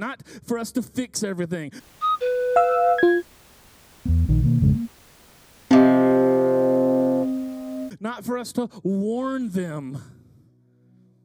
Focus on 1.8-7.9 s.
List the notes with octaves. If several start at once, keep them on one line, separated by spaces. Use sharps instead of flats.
D#6
B4
F5 E6
F4 G#6
E2 B3
A#1 D#3
B2 D#3 A3 A#3
G#1 F2 C#3 G#3
A#3
C3 F3 C4 D#5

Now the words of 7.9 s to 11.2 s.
not for us to warn them